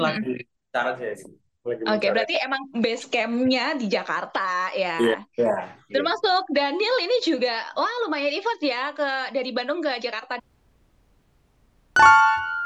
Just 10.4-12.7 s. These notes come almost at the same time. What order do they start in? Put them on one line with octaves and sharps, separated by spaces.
F#6 A5 C#6 F6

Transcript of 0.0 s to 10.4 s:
Mhm. lagi cara aja gitu. lagi Oke, mencari. berarti emang base camp-nya di Jakarta ya. Iya. Ya. Termasuk Daniel ini juga, wah lumayan effort ya ke dari Bandung ke Jakarta